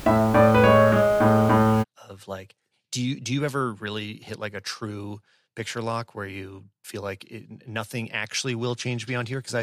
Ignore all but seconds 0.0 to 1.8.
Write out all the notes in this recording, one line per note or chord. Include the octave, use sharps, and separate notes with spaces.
A2 E5
A2 D5
B4
G#3 C#5
G#3
A2
A2